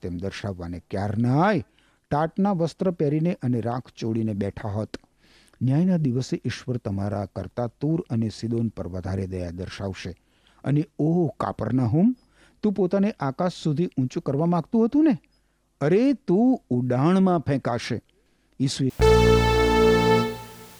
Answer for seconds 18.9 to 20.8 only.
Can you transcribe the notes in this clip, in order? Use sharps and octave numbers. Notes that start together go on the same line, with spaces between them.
A#1 A4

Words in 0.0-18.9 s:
તેમ દર્શાવવાને ક્યારનાય ટાટના વસ્ત્ર પહેરીને અને રાખ ચોડીને બેઠા હોત. ન્યાયના દિવસે ઈશ્વર તમારા કરતા તૂર અને સિદોન પર વધારે દયા દર્શાવશે. અને ઓહ, કાપરના હુમ, તું પોતાને આકાશ સુધી ઊંચું કરવા માંગતું હતું ને? અરે, તું ઉડાણમાં ફેંકાશે. ઈસુએ